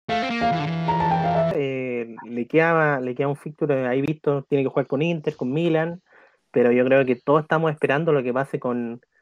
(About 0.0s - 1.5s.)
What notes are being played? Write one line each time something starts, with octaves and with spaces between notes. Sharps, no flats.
A3 F5
C4
A#3
F5
E3
D3
E3
A#5
A5
G5
F5
E5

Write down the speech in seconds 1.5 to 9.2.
Eh, le, queda, le queda un fixture ahí visto, tiene que jugar con Inter, con Milan, pero yo creo que todos estamos esperando lo que pase con,